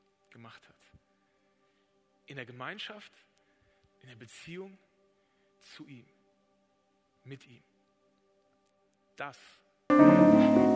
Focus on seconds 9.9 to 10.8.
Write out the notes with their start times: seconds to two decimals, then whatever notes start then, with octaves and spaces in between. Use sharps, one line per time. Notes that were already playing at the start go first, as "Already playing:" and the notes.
Already playing: C4 D4
9.99 D#2 D3 F#3 D#4
10.09 D4
10.19 D#4
10.28 A2 A3 C4
10.56 F#4